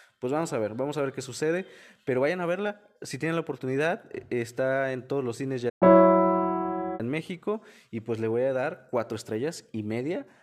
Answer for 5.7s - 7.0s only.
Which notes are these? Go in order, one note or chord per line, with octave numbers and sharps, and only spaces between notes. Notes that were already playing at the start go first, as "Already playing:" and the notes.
F#3 E4 C#5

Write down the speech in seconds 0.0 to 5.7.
pues vamos a ver, vamos a ver qué sucede. Pero vayan a verla, si tienen la oportunidad, e, está en todos los cines ya